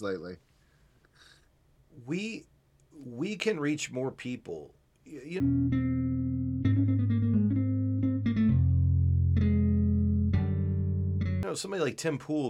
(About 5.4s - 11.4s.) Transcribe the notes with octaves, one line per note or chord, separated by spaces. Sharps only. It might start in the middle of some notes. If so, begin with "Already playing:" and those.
Already playing: E2 B2 C#4
C4
G#2 C4
C#4
C4
B3
A#3
A#3
G#3
C#4
C4
C4
A#3
A3
F2 C3
A3
G#3
F#2 D3 G3
G3
F#3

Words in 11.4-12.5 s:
know, somebody like Tim Pool